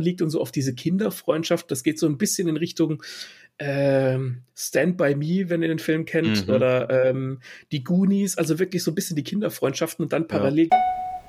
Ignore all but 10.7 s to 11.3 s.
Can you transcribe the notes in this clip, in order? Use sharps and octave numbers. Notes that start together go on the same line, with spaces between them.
F#5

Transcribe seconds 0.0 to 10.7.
liegt und so auf diese Kinderfreundschaft. Das geht so ein bisschen in Richtung ähm, Stand by Me, wenn ihr den Film kennt, mhm. oder ähm, die Goonies, also wirklich so ein bisschen die Kinderfreundschaften und dann parallel ja.